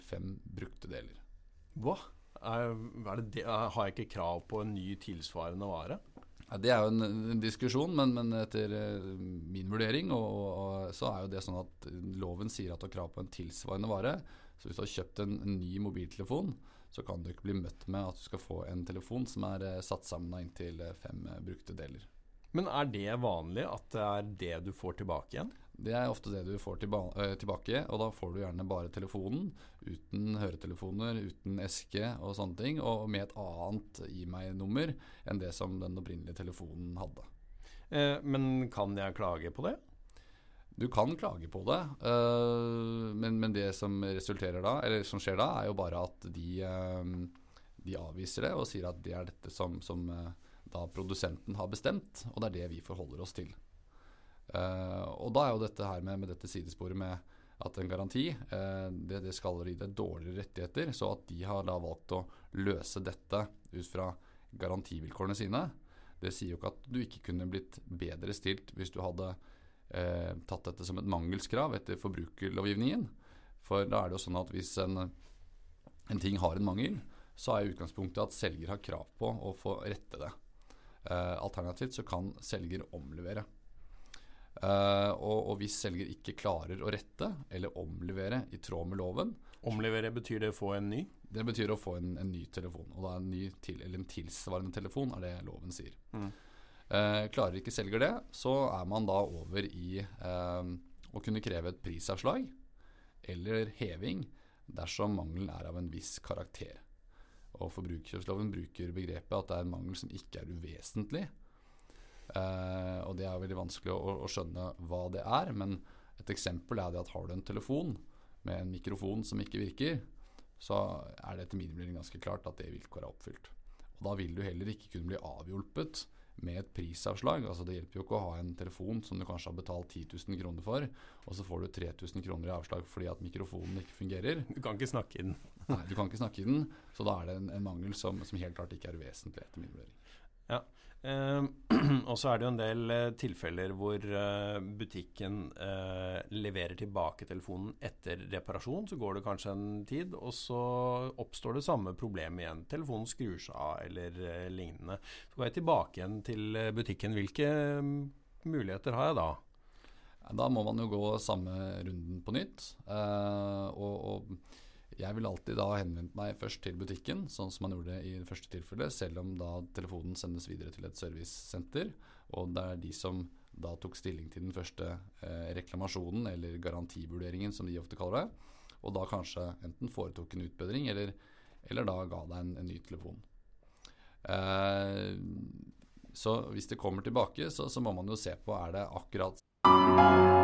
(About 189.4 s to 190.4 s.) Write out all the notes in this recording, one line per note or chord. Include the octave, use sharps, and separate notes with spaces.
F#2 B5 D6
F#2
F5 G#5
F#3